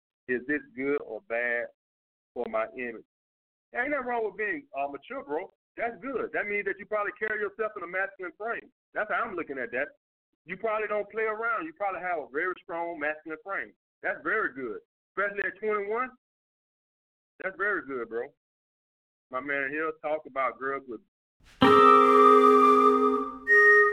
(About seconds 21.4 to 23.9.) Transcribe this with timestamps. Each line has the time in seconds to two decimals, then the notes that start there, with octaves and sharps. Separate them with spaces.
21.62 C4 G#4 A#4 D6 E6
23.48 G#4 A#6